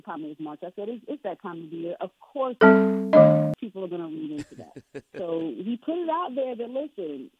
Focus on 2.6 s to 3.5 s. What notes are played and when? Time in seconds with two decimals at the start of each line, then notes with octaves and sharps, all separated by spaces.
2.61 G3 C4 A4
3.13 D#3 A3 D4 D#5